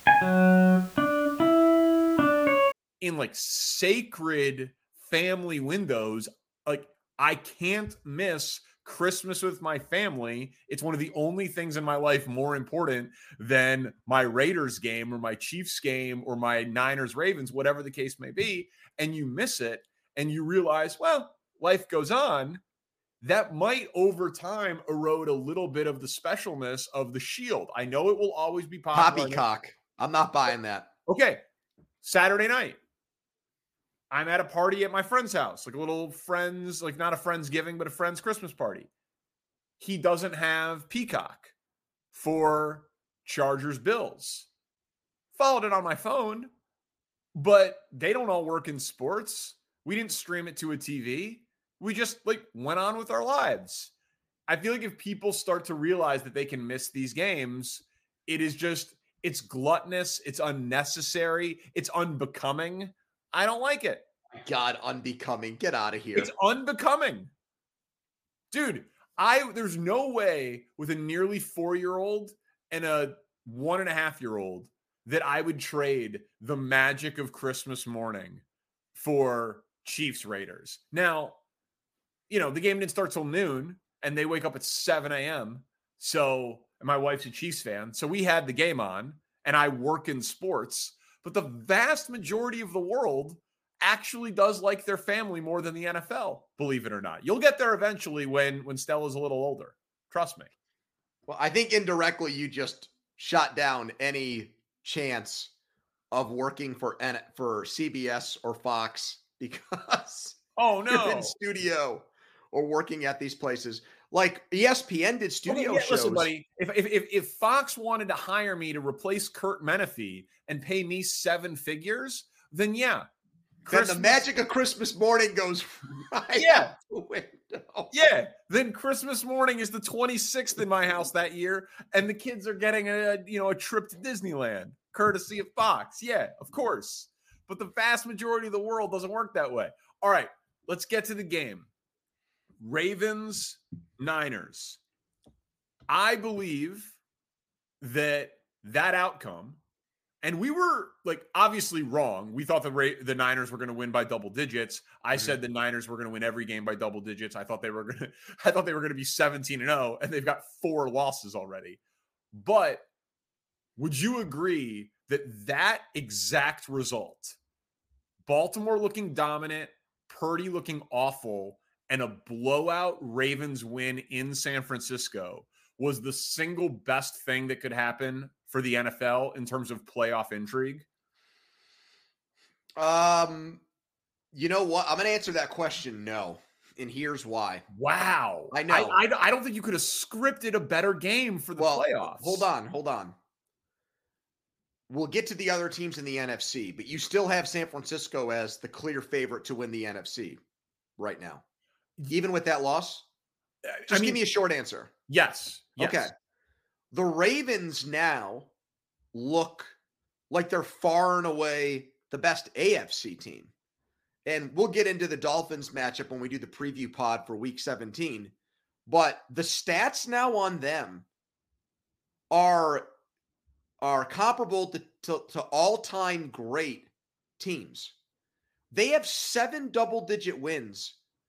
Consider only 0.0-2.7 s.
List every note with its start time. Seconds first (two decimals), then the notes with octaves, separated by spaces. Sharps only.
0.07 G#5
0.21 F#3
0.98 D4
1.40 E4
2.19 D4
2.47 C#5